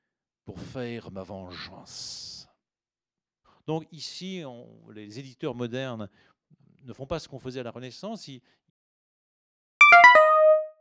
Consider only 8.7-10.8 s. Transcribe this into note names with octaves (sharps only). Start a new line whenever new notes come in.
D6
F5
B5
D#5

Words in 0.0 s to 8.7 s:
pour faire ma vengeance. Donc ici, les éditeurs modernes ne font pas ce qu'on faisait à la Renaissance, ils,